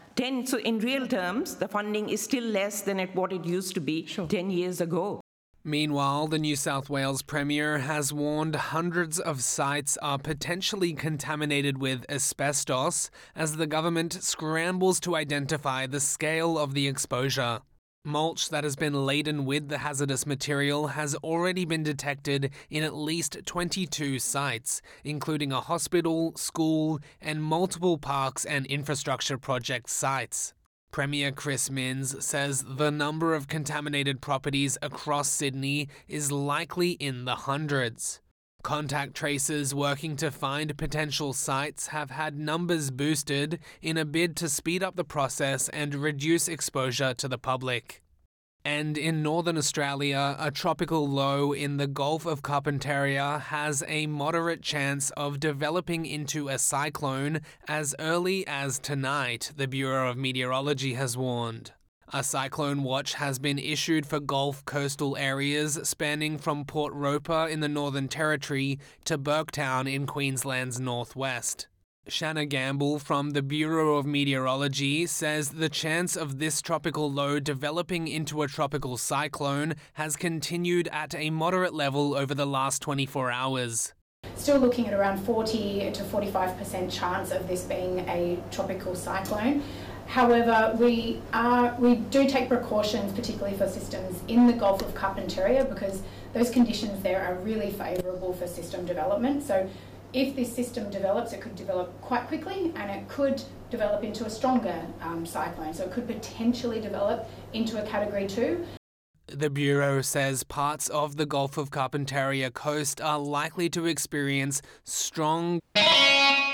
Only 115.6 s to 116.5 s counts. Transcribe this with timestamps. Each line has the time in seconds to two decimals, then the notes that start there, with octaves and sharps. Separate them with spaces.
115.76 G#3
115.81 D#4
115.86 E4
115.92 C#4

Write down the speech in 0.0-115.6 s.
10, so in real terms, the funding is still less than it, what it used to be sure. 10 years ago. Meanwhile, the New South Wales Premier has warned hundreds of sites are potentially contaminated with asbestos as the government scrambles to identify the scale of the exposure. Mulch that has been laden with the hazardous material has already been detected in at least 22 sites, including a hospital, school, and multiple parks and infrastructure project sites. Premier Chris Minns says the number of contaminated properties across Sydney is likely in the hundreds. Contact tracers working to find potential sites have had numbers boosted in a bid to speed up the process and reduce exposure to the public. And in northern Australia, a tropical low in the Gulf of Carpentaria has a moderate chance of developing into a cyclone as early as tonight, the Bureau of Meteorology has warned. A cyclone watch has been issued for Gulf coastal areas spanning from Port Roper in the Northern Territory to Burketown in Queensland's northwest. Shenagh Gamble from the Bureau of Meteorology says the chance of this tropical low developing into a tropical cyclone has continued at a moderate level over the last 24 hours. Still looking at around 40 to 45% chance of this being a tropical cyclone. However, we are we do take precautions, particularly for systems in the Gulf of Carpentaria, because those conditions there are really favourable for system development. So, if this system develops, it could develop quite quickly, and it could develop into a stronger um, cyclone. So, it could potentially develop into a Category Two. The Bureau says parts of the Gulf of Carpentaria coast are likely to experience strong